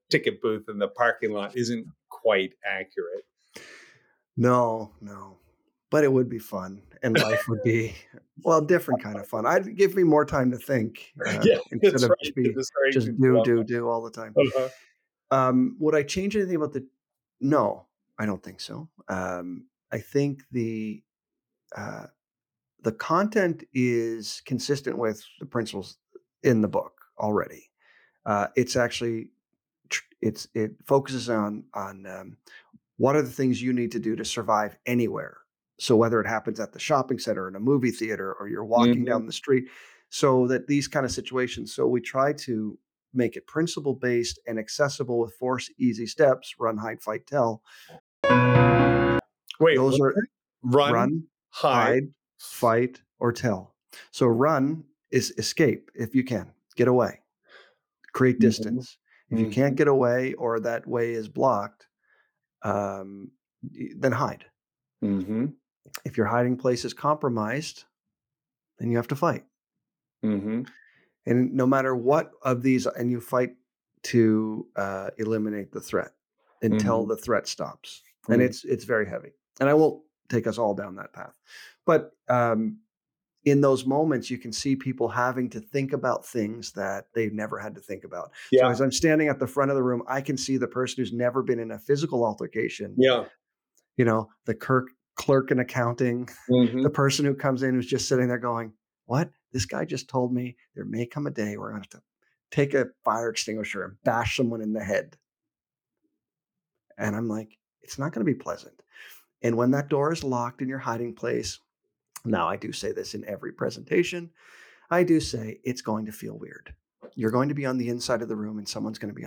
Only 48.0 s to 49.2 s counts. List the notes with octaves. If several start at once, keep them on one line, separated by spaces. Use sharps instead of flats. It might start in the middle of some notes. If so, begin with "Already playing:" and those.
C#5
B2 B4
C#2
C#4